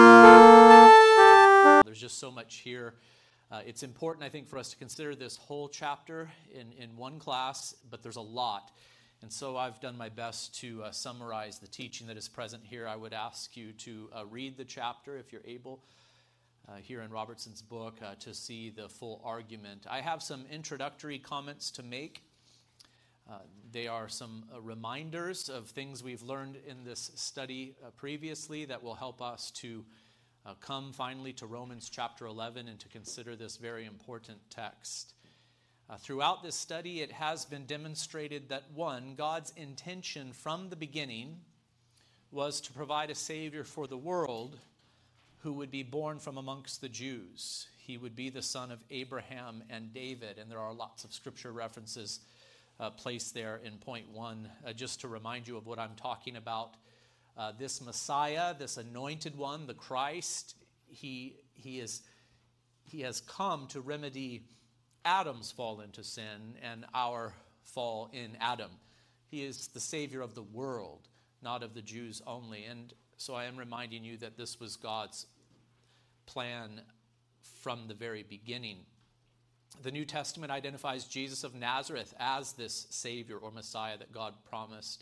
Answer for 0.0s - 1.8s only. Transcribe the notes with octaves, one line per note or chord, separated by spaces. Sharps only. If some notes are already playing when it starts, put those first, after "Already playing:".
Already playing: A#3 F4
A4
A5
G4
D4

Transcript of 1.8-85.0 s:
There's just so much here. Uh, it's important, I think, for us to consider this whole chapter in, in one class, but there's a lot. And so I've done my best to uh, summarize the teaching that is present here. I would ask you to uh, read the chapter if you're able. Uh, here in Robertson's book uh, to see the full argument. I have some introductory comments to make uh, they are some uh, reminders of things we've learned in this study uh, previously that will help us to uh, come finally to Romans chapter 11 and to consider this very important text. Uh, throughout this study, it has been demonstrated that one, God's intention from the beginning was to provide a Savior for the world who would be born from amongst the Jews. He would be the son of Abraham and David, and there are lots of scripture references uh, place there in point one, uh, just to remind you of what I'm talking about. Uh, this Messiah, this anointed one, the Christ, he, he, is, he has come to remedy Adam's fall into sin and our fall in Adam. He is the Savior of the world, not of the Jews only. And so I am reminding you that this was God's plan from the very beginning. The New Testament identifies Jesus of Nazareth as this Savior or Messiah that God promised